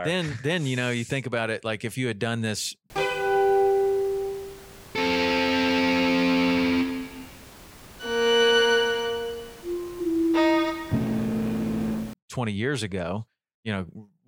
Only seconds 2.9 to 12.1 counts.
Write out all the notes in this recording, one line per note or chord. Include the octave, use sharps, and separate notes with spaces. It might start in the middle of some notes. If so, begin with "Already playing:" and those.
G4 A#4 B4
C4 A4
A#3 F#6
F4
E4
D#4
A1 B2 A3 C#4